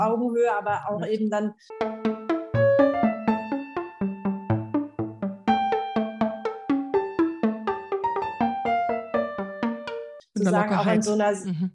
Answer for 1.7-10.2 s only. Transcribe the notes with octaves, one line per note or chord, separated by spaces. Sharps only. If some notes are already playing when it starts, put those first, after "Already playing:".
Already playing: A4
A3
A3
E4
A#2 C#5
C#4 D5
F5
A3 E5
A3 A5
C#4
F4
G3
G3
A2
D4
A2
G3
A3 G5
A4
A3
A3
A4
C#4
G4 A5
E4
A3
G4 A5
G4
A#5
G4
A5
A#3 G5
A#3 F5
A#3 E5
A#3 D5
G3
A#3
A#4